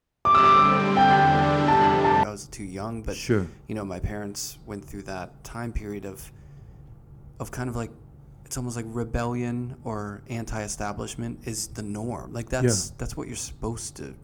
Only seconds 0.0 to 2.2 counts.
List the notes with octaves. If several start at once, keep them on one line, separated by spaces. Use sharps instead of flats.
D3 G3 C4 D6
E6
D6
E2 D3 G3 D4 G5
F2 C3 G3 A5
A5